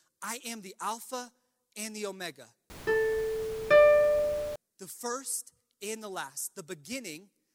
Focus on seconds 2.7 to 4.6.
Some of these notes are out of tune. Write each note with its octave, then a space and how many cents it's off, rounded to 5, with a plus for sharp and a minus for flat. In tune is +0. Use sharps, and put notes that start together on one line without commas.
A4 +5
D5 +20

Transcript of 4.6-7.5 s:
the first and the last, the beginning